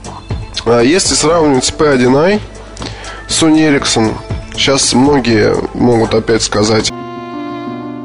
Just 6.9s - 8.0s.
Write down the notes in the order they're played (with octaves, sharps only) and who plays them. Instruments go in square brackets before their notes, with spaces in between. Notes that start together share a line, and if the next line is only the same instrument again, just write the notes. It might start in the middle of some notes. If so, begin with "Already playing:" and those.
Already playing: [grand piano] B2 [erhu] F4
[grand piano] B2
B2
D4
B2
B2
D4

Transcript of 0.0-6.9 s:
А если сравнивать с P1i, Sony Ericsson Сейчас многие могут опять сказать,